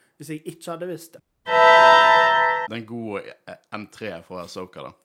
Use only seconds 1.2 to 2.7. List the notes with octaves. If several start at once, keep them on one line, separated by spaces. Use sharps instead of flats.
B4 E5 A5 A#5 G6